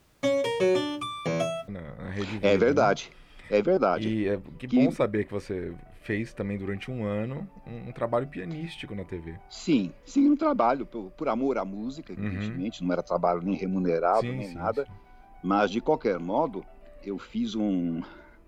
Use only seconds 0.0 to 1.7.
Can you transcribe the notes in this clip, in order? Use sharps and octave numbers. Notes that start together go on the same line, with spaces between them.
C#4
A#4
F#3
D4
D6
E2
E5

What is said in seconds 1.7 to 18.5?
Na, na Rede É verdade. Né? É verdade. E é, que, que, bom saber que você fez também durante um ano um, um, trabalho pianístico na TV. Sim, sim, um trabalho por, por amor à música, uhum. evidentemente, não era trabalho nem remunerado, sim, nem sim, nada. Mas, de qualquer modo, eu fiz um,